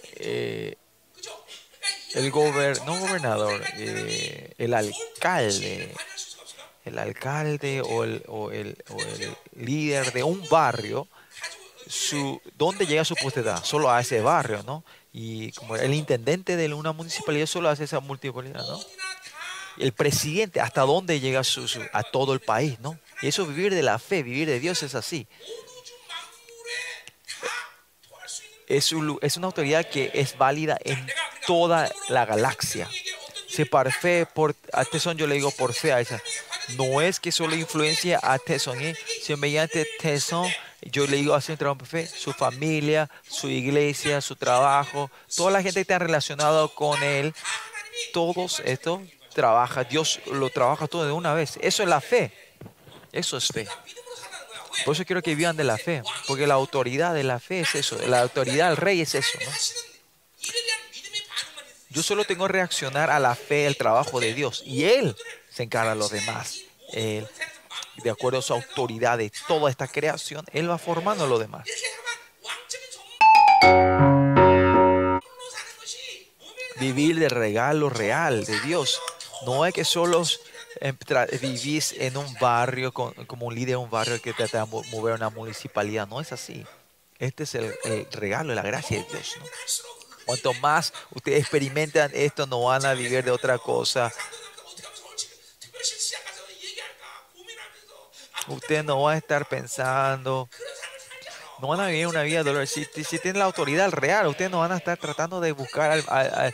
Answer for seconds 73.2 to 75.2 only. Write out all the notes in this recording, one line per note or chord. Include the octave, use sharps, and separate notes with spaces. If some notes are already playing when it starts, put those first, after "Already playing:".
A5
G#5
G5
F#2 F#5
C#3
F#2
F#2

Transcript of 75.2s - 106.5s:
Vivir del regalo real de Dios. No es que solo vivís en un barrio como un líder de un barrio que trata de mover una municipalidad. No es así. Este es el, regalo de la gracia de Dios. Cuanto más ustedes experimentan esto, no van a vivir de otra cosa. Ustedes no van a estar pensando, no van a vivir una vida de dolor. Si, si tienen la autoridad real, ustedes no van a estar tratando de buscar